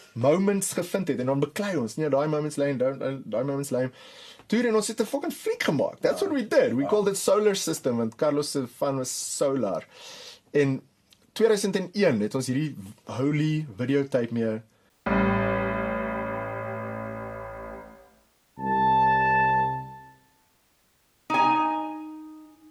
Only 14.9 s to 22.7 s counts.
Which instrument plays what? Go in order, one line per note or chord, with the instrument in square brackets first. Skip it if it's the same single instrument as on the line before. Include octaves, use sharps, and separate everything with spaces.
[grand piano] A1 G3
[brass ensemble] C2 A5
[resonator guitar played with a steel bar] D#4 G#5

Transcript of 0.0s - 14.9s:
moments gevind het en dan beklei ons. Nee, daai moments lê en daai moments lê. Dude, en ons het 'n fucking fliek gemaak. That's ja. what we did. We ja. called it Solar System want Carlos se van was solar. In 2001 het ons hierdie holy videotape mee